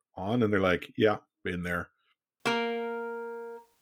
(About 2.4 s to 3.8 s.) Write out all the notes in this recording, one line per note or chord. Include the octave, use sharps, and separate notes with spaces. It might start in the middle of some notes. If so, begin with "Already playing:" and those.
A#3 A#4